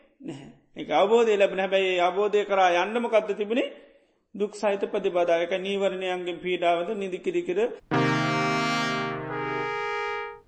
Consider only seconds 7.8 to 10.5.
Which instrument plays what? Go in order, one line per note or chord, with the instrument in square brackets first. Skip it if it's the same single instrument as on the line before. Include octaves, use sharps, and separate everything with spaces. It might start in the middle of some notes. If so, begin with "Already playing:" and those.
[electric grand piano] C3 D#3 [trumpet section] A#3
[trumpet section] G#4 A#4